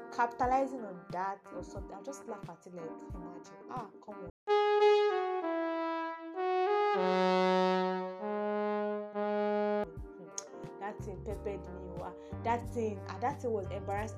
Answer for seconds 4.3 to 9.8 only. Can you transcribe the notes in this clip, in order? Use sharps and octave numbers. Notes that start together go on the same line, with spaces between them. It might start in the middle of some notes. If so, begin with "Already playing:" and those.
G#4
G#4
F#4
E4
F#4
G#4
F#3
G#3
G#3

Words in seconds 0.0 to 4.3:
capitalizing on that or something, I'll just laugh at it like, imagine, ah, come on,